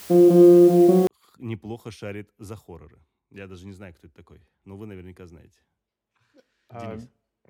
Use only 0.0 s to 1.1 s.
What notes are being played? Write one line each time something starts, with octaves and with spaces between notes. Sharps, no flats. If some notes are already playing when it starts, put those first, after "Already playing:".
F3
F3
F3
F#3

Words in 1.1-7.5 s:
неплохо шарит за хорроры. Я даже не знаю, кто это такой, но вы наверняка знаете. А, Денис.